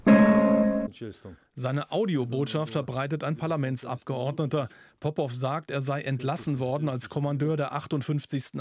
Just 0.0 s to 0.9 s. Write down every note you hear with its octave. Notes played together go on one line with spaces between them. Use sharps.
G#3 A3 C#4 C5 C#5 D#5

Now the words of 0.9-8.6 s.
Seine Audiobotschaft verbreitet ein Parlamentsabgeordneter. Popov sagt, er sei entlassen worden als Kommandeur der 58.